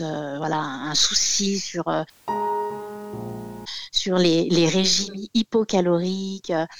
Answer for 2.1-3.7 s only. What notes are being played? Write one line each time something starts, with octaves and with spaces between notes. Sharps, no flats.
G#3 A#5
G#3
A#1